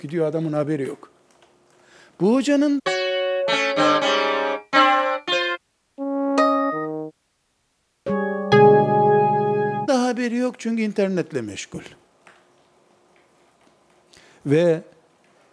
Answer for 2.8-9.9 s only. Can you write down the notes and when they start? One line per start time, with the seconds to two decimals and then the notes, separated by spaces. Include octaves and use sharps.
2.86 F#4 C#5
3.48 A3 C#4
3.76 G2 D3 C4
4.02 G#2 G3 C#4
4.73 C4 D4
5.27 F4 C5
5.99 C#4
6.38 D#5
6.72 D#3
8.06 G3 G#4 C#5
8.52 B2 D3 G#3 G#4 G#5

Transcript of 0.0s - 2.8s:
gidiyor adamın haberi yok. Bu hocanın